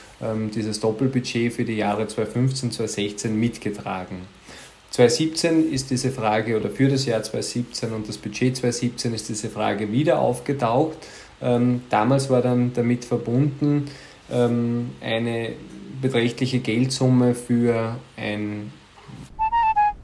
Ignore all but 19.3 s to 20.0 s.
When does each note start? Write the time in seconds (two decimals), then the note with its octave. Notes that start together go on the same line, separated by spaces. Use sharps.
19.39 A5
19.51 A#5
19.63 A5
19.76 G#5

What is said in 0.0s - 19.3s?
ähm, dieses Doppelbudget für die Jahre 2015, 2016 mitgetragen. 2017 ist diese Frage, oder für das Jahr 2017 und das Budget 2017 ist diese Frage wieder aufgetaucht. Ähm, damals war dann damit verbunden ähm, eine beträchtliche Geldsumme für ein